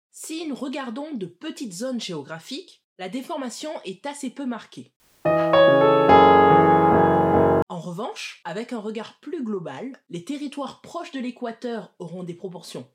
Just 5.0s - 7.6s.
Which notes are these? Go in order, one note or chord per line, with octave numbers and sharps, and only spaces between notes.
E3 D#5
C#5
C#3
A4
F#1 G#4
E3
F#1
F#1